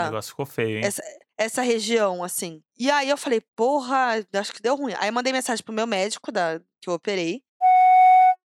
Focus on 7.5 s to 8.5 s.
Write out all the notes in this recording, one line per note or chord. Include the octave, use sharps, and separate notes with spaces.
F#5